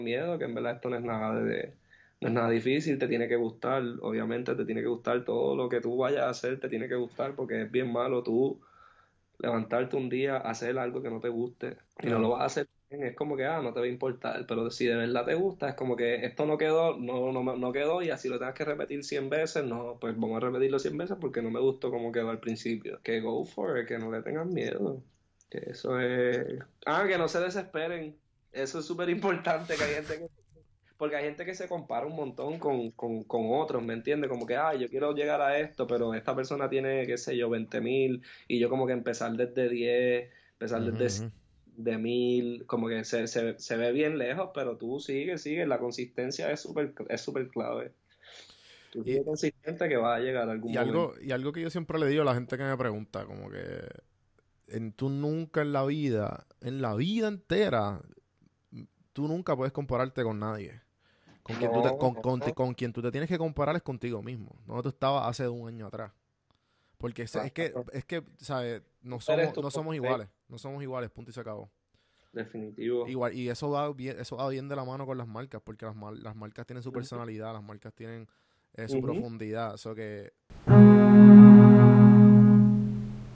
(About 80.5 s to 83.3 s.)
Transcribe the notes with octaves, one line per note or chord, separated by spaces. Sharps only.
B2 G#3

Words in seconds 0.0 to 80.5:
miedo, que en verdad esto no es nada de, no es nada difícil, te tiene que gustar, obviamente te tiene que gustar todo lo que tú vayas a hacer, te tiene que gustar porque es bien malo tú levantarte un día, hacer algo que no te guste y no lo vas a hacer bien, es como que, ah, no te va a importar, pero si de verdad te gusta, es como que esto no quedó, no, no, no quedó y así lo tengas que repetir 100 veces, no, pues vamos a repetirlo 100 veces porque no me gustó como quedó al principio. Que go for it, que no le tengan miedo. Que eso es... Ah, que no se desesperen. Eso es súper importante, que hay gente que porque hay gente que se compara un montón con, con, con otros, ¿me entiendes? Como que, ah, yo quiero llegar a esto, pero esta persona tiene, qué sé yo, 20 mil, y yo como que empezar desde 10, empezar desde de mil, como que se, se, se, ve bien lejos, pero tú sigues, sigues, la consistencia es súper es super clave. Tú y, consistente que va a llegar a algún y Algo, y algo que yo siempre le digo a la gente que me pregunta, como que en, tú nunca en la vida, en la vida entera, tú nunca puedes compararte con nadie. Con, quien, tú te, con, quien tú te tienes que comparar es contigo mismo. No tú estabas hace un año atrás. Porque es, que, es que, ¿sabes? No somos, no somos iguales. No somos iguales, punto y se acabó. Definitivo. Igual, y eso va bien, eso va bien de la mano con las marcas, porque las, las marcas tienen su personalidad, las marcas tienen eh, su profundidad. O que